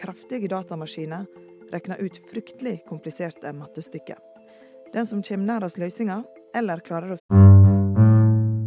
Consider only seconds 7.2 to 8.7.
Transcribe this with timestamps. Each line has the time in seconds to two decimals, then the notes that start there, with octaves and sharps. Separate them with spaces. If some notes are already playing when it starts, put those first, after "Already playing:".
7.31 G2
7.63 G2
7.96 A2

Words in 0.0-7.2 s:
kraftige datamaskiner regner ut fryktelig kompliserte mattestykker. Den som kommer nærmest løsninga, eller klarer å